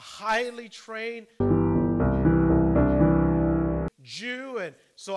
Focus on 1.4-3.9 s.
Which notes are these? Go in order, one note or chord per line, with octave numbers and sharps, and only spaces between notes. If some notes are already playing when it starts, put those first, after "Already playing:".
Already playing: G1 G4
E3
G1
C2
E3
C2
C2 D4
E3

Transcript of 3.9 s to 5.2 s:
Jew and so